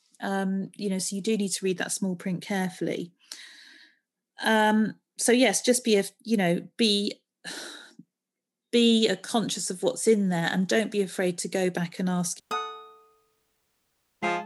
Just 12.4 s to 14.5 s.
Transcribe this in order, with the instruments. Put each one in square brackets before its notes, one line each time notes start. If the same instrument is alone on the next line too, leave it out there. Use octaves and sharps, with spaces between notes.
[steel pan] A4 F#5 [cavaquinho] D#6
[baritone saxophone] F3 [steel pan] G#3 A5 [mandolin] F5 G#5 D#6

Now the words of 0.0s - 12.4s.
Um, you know, so you do need to read that small print carefully. Um, so yes, just be a you know be be conscious of what's in there and don't be afraid to go back and ask